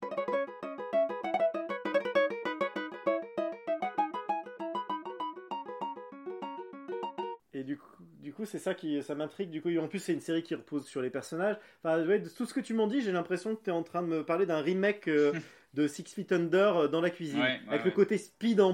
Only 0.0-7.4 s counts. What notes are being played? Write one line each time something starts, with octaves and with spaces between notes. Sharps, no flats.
C#4 B4
D#5
G#4 B4 C#5
B4
C#4 C#5
G#4 B4
C#4 D#5
G#4 B4
C#4 E5
G#4 B4
E4 F#5
F#5
B4 E5
E4 D#5
B4 C#5
D#4 B4
C#5
A#4 B4
D#4 C#5
A#4
D#4 B4
G#4 B4 C#5
D#4 B4
G#4 B4
E4 C#5
A#4
E4 D#5
A#4
D#4 E5
G#4 B4 F#5
D#4 G#5
G#4 B4 B5
E4 G#5
G#4 B4
E4 A#5
G#4 B4 B5
D#4 B5
F#4 B4 A#5
D#4 B5
F#4 B4
C#4 A#5
G#4 B4
C#4 A#5
G#4 B4
C#4
F#4 A#4
C#4 A#5
F#4 A#4
C#4
F#4 A#4
C#4 A#5
F#4 A#4 A#5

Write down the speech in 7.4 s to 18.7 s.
Et du coup, du coup, c'est ça qui, ça m'intrigue. Du coup, en plus, c'est une série qui repose sur les personnages. Enfin, ouais, de tout ce que tu m'en dis, j'ai l'impression que tu es en train de me parler d'un remake euh, de Six Feet Under euh, dans la cuisine, Ouais, ouais, avec le côté speed en